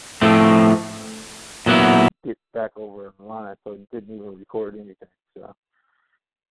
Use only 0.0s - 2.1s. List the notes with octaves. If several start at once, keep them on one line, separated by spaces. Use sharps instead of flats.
A2 F3 A3 C4
A#2 F#3 B3 E4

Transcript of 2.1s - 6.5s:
get back over the line, so he didn't even record anything. So